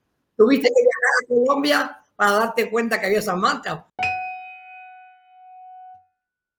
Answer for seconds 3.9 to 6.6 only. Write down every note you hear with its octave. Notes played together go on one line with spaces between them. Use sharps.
F#5 D#7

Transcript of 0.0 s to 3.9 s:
Tuviste que viajar a Colombia para darte cuenta que había esas marchas.